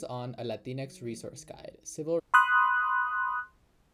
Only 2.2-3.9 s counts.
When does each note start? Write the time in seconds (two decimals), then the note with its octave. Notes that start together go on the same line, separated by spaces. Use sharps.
2.34 B5 C6 D#6 F#6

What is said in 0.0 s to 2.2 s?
on a Latinx resource guide, Civil